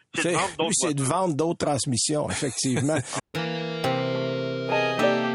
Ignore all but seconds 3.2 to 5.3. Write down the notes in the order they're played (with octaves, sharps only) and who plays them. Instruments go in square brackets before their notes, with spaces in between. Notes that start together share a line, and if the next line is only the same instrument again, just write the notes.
[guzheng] E3 [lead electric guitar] A#4 F5
[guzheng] C3 [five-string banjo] G4
[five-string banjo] A3
[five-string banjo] B3 A5 [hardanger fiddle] G#4 D#5
[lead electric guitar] A#3 [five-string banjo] D#4 D5 [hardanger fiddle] G4 [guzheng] A4 E5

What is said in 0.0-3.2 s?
c'est de vendre d'autres c'est de voitures. vendre d'autres transmissions, effectivement.